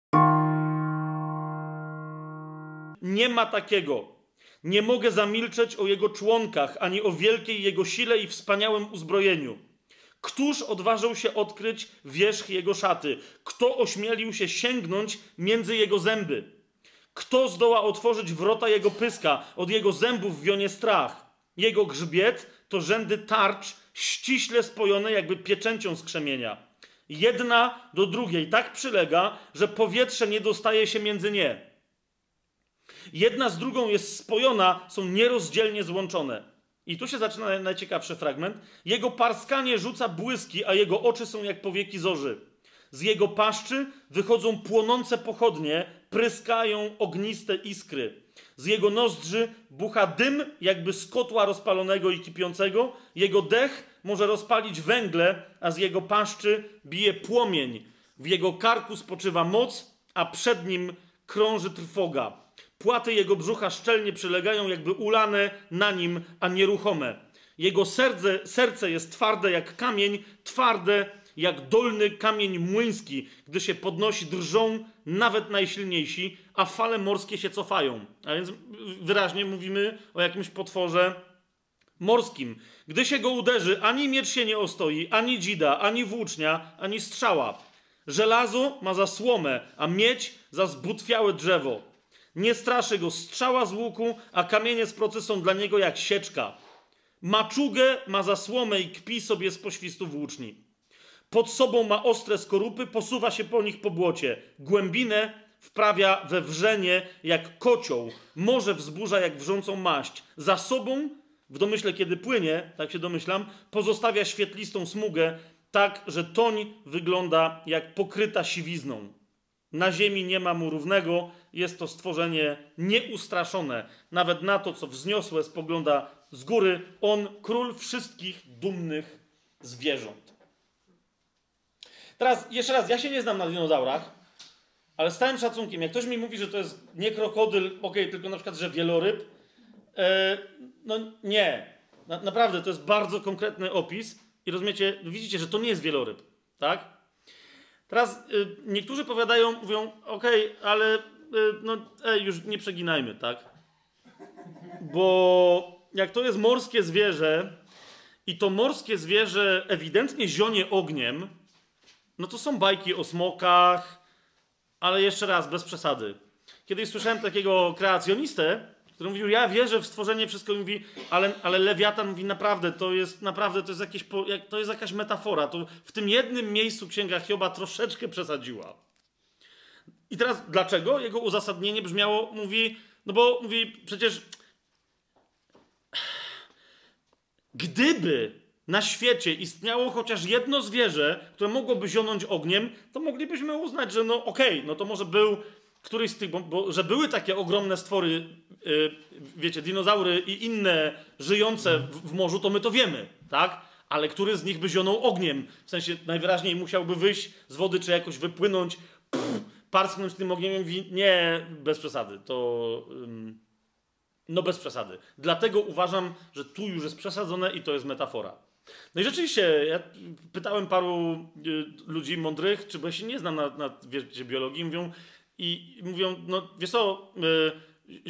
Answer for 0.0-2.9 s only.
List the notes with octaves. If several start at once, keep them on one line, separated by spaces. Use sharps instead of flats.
D#3 F4 C#6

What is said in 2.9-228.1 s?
nie ma takiego. Nie mogę zamilczeć o jego członkach, ani o wielkiej jego sile i wspaniałym uzbrojeniu. Któż odważył się odkryć wierzch jego szaty? Kto ośmielił się sięgnąć między jego zęby? Kto zdoła otworzyć wrota jego pyska? Od jego zębów wionie strach. Jego grzbiet to rzędy tarcz ściśle spojone jakby pieczęcią z krzemienia. Jedna do drugiej tak przylega, że powietrze nie dostaje się między nie. Jedna z drugą jest spojona, są nierozdzielnie złączone. I tu się zaczyna najciekawszy fragment. Jego parskanie rzuca błyski, a jego oczy są jak powieki zorzy. Z jego paszczy wychodzą płonące pochodnie, pryskają ogniste iskry. Z jego nozdrzy bucha dym, jakby z kotła rozpalonego i kipiącego. Jego dech może rozpalić węgle, a z jego paszczy bije płomień. W jego karku spoczywa moc, a przed nim krąży trwoga. Płaty jego brzucha szczelnie przylegają, jakby ulane na nim, a nieruchome. Jego serce, serce jest twarde jak kamień, twarde jak dolny kamień młyński. Gdy się podnosi, drżą nawet najsilniejsi, a fale morskie się cofają. A więc wyraźnie mówimy o jakimś potworze morskim. Gdy się go uderzy, ani miecz się nie ostoi, ani dzida, ani włócznia, ani strzała. Żelazo ma za słomę, a miedź za zbutwiałe drzewo. Nie straszy go strzała z łuku, a kamienie z procy są dla niego jak sieczka. Maczugę ma za słomę i kpi sobie z poświstu włóczni. Pod sobą ma ostre skorupy, posuwa się po nich po błocie. Głębinę wprawia we wrzenie jak kocioł, morze wzburza jak wrzącą maść. Za sobą, w domyśle kiedy płynie, tak się domyślam, pozostawia świetlistą smugę, tak, że toń wygląda jak pokryta siwizną. Na ziemi nie ma mu równego, jest to stworzenie nieustraszone. Nawet na to, co wzniosłe, spogląda z góry. On, król wszystkich dumnych zwierząt. Teraz jeszcze raz, ja się nie znam na dinozaurach, ale z całym szacunkiem, jak ktoś mi mówi, że to jest nie krokodyl, ok, tylko na przykład, że wieloryb, e, no nie. Na, naprawdę, to jest bardzo konkretny opis i rozumiecie, widzicie, że to nie jest wieloryb, tak? Teraz y, niektórzy powiadają, mówią, ok, ale y, no, ej, już nie przeginajmy, tak? Bo jak to jest morskie zwierzę i to morskie zwierzę ewidentnie zionie ogniem, no to są bajki o smokach, ale jeszcze raz, bez przesady. Kiedyś słyszałem takiego kreacjonistę, który mówił, ja wierzę w stworzenie, wszystko mówi, ale, ale Lewiatan mówi, naprawdę, to jest, naprawdę, to jest, jakieś, to jest jakaś metafora. To w tym jednym miejscu Księga Hioba troszeczkę przesadziła. I teraz dlaczego? Jego uzasadnienie brzmiało, mówi, no bo mówi, przecież gdyby na świecie istniało chociaż jedno zwierzę, które mogłoby zionąć ogniem, to moglibyśmy uznać, że no okej, okay, no to może był któryś z tych, bo, że były takie ogromne stwory, yy, wiecie, dinozaury i inne żyjące w, w, morzu, to my to wiemy, tak? Ale który z nich by zionął ogniem? W sensie najwyraźniej musiałby wyjść z wody, czy jakoś wypłynąć, pff, parsknąć tym ogniem, mówi, nie, bez przesady, to... no bez przesady. Dlatego uważam, że tu już jest przesadzone i to jest metafora. No i rzeczywiście, ja pytałem paru y, ludzi mądrych, czy bo ja się nie znam na, na wiecie, biologii, mówią, i mówią, no wiesz co, y,